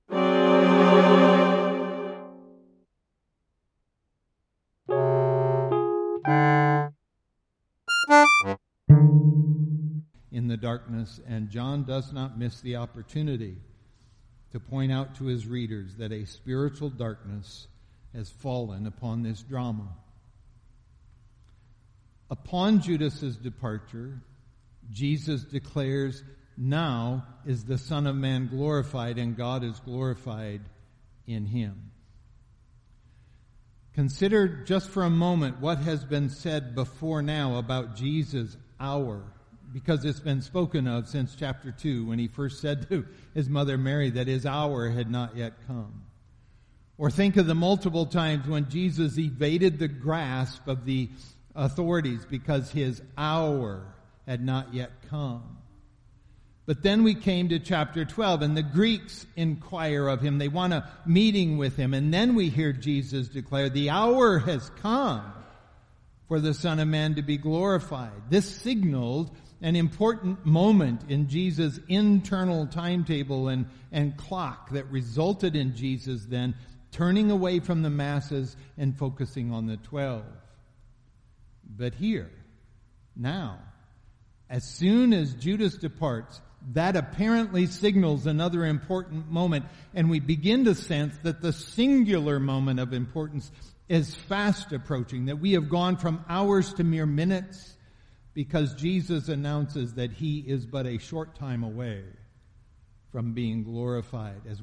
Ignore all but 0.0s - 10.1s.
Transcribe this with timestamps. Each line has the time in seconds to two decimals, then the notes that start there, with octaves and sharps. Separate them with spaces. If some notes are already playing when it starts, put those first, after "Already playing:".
0.12 F#3 C4 G#4 D5
4.89 C3 F#4 G#4 C#5
5.71 F4 G#4
6.25 D3 D#4 G5
7.89 F6
8.10 D4
8.24 D6
8.42 G2
8.89 D3 D#3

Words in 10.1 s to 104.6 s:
in the darkness. And John does not miss the opportunity to point out to his readers that a spiritual darkness has fallen upon this drama. Upon Judas's departure, Jesus declares, now is the Son of Man glorified and God is glorified in him. Consider just for a moment what has been said before now about Jesus' hour, because it's been spoken of since chapter 2 when he first said to his mother Mary that his hour had not yet come. Or think of the multiple times when Jesus evaded the grasp of the authorities because his hour had not yet come. But then we came to chapter 12 and the Greeks inquire of him. They want a meeting with him. And then we hear Jesus declare, the hour has come for the Son of Man to be glorified. This signaled an important moment in Jesus' internal timetable and, and clock that resulted in Jesus then turning away from the masses and focusing on the twelve. But here, now, as soon as Judas departs, that apparently signals another important moment, and we begin to sense that the singular moment of importance is fast approaching, that we have gone from hours to mere minutes, because Jesus announces that he is but a short time away from being glorified, as